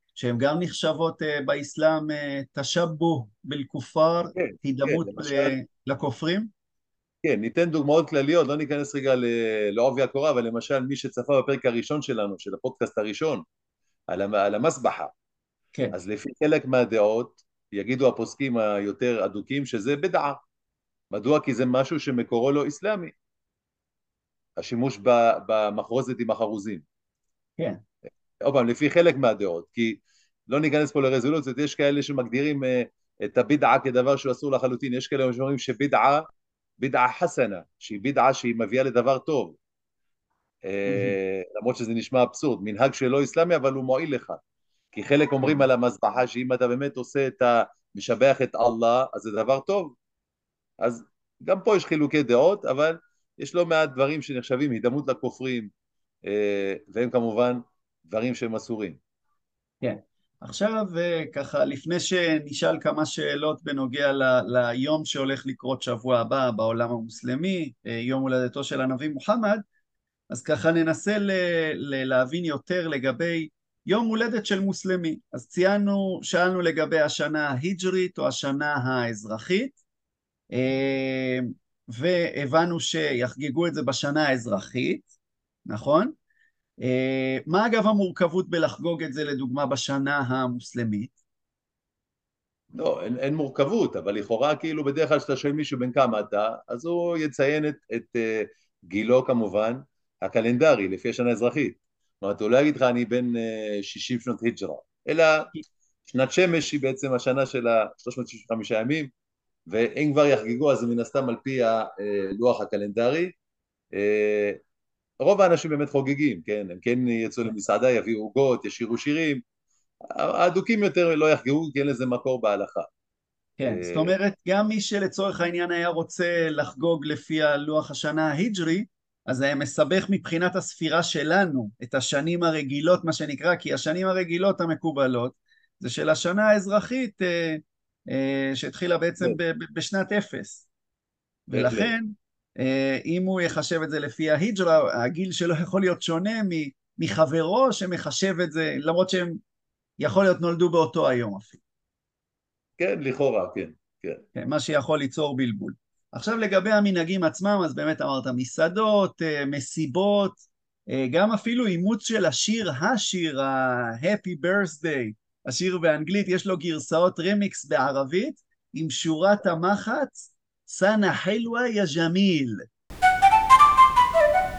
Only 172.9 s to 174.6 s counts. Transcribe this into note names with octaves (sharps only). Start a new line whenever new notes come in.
F#5
G5
A5
C6
D6
C6
B5
E5
D5
F#5